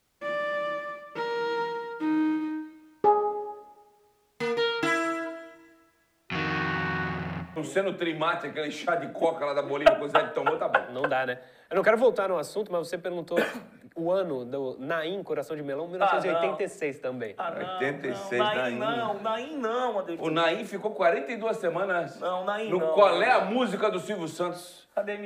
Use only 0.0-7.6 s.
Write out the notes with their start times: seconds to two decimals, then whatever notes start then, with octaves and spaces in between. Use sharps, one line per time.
0.23 D5
1.16 A#4
2.00 D#4
3.04 G#4
4.40 A#3
4.57 A#4
4.83 E4
6.32 F2 D#3 F#4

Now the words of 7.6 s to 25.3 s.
Não sendo trimate, aquele chá de coca lá da Bolívia que o Zé tomou, tá bom. Não dá, né? Eu não quero voltar no assunto, mas você perguntou o ano do Naim Coração de Melão, 1986 também. Ah, não, 86, não, Naim Naim. não, Naim não, Ademir. O Naim ficou 42 semanas Não, Naim no não. Qual é a Música do Silvio Santos. Ademir.